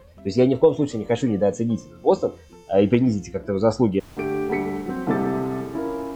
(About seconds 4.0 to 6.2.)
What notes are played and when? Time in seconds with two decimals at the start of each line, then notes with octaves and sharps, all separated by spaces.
4.16 D3 A3 G4 D7
4.49 D2 G3 A4 B6 C#7
4.86 F#3 C4
5.07 C2 C3 G#3 A4 D6 A6
5.73 C#4 E4 F4 A#4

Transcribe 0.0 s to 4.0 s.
То есть я ни в коем случае не хочу недооценить этот Бостон и принизить как-то его заслуги.